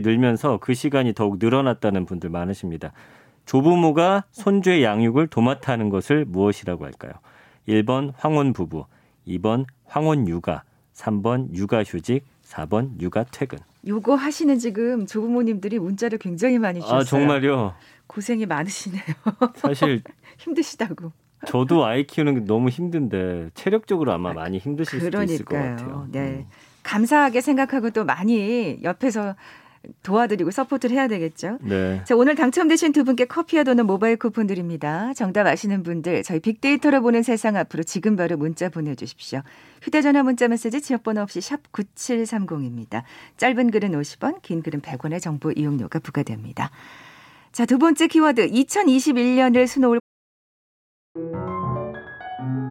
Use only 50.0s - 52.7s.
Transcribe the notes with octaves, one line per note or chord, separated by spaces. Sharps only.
E3
F#2
C6
D2
D5
G#6
G#6
F#5
C3
G#4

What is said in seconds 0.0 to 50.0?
늘면서 그 시간이 더욱 늘어났다는 분들 많으십니다. 조부모가 손주의 양육을 도맡아 하는 것을 무엇이라고 할까요? 1번 황혼 부부, 2번 황혼 육아, 3번 육아 휴직, 4번 육아 퇴근. 요거 하시는 지금 조부모님들이 문자를 굉장히 많이 주셨어요. 아, 정말요? 고생이 많으시네요. 사실 힘드시다고. 저도 아이 키우는 게 너무 힘든데 체력적으로 아마 많이 힘드실 그러니까요. 수도 있을 것 같아요. 네. 음. 감사하게 생각하고 또 많이 옆에서 도와드리고 support를 해야 되겠죠. 네. 자, 오늘 당첨되신 두 분께 커피와 도넛 모바일 쿠폰 드립니다. 정답 아시는 분들 저희 빅데이터로 보는 세상 앞으로 지금 바로 문자 보내주십시오. 휴대전화 문자 메시지 지역번호 없이 샵 9730입니다. 짧은 글은 50원, 긴 글은 100원의 정보 이용료가 부과됩니다. 자, 두 번째 키워드 2021년을 수놓을